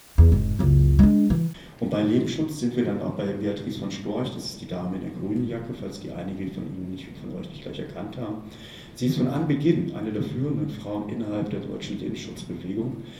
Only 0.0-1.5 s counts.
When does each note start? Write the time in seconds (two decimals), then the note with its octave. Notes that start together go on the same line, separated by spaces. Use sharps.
0.18 E2
0.32 F1 G#2
0.59 F#1 C#2
0.99 G#3 D4
1.30 E3